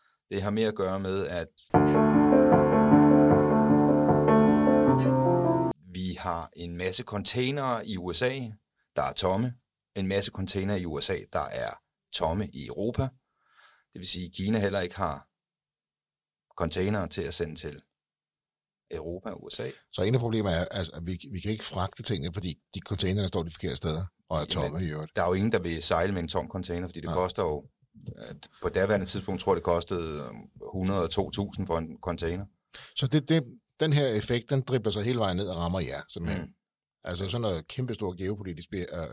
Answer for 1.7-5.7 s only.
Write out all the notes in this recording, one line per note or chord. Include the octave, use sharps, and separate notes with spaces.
D2
A3
D3
C4
D2
A3
D3
C4
D2
A3
D3
C4
D2
A3
D3
C4
C3
C4
F3
E4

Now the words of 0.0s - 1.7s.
Det har mere at gøre med, at